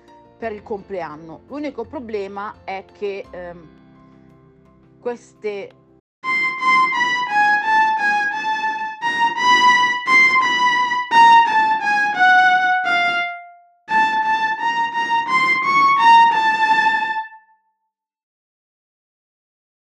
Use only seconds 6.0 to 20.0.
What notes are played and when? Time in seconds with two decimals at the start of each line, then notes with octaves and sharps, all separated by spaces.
6.25 C6
6.60 C6
6.95 B5
7.29 G#5
7.64 A5
7.99 G#5
8.34 A5
9.03 A#5
9.38 B5
10.07 C6
10.43 B5
11.13 A#5
11.47 A5
11.82 G#5
12.16 F#5
12.85 F5
13.90 A5
14.24 A5
14.60 A#5
14.94 A#5
15.29 C6
15.65 C#6
15.99 A#5
16.33 A5